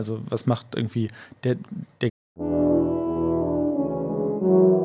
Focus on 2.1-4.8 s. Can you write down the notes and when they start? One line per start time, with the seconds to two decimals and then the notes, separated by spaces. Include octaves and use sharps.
2.38 E2 D4
2.43 B2
2.72 E4
3.06 E2 B2
3.40 D4
3.73 D2 C#3 E3 C#4
4.07 G#3
4.41 F#2 E3 F#3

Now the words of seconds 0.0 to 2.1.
Also was macht irgendwie der, der